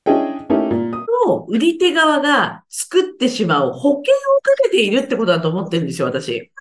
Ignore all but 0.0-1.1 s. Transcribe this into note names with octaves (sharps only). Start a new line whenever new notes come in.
C#4 D4 E4 G#4 D#5 G5
A3 A#3 C#4 D#4 E4 G4
A#2
D#6